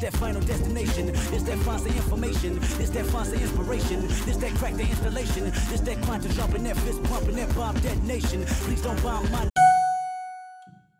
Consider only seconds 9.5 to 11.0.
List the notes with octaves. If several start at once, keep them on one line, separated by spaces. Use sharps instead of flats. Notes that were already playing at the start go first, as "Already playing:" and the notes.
F#5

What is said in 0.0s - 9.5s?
that final destination. It's that fancy information. It's that fancy inspiration. It's that crack the installation. It's that quantum jumping, that fist pumping, that bomb detonation. Please don't bomb my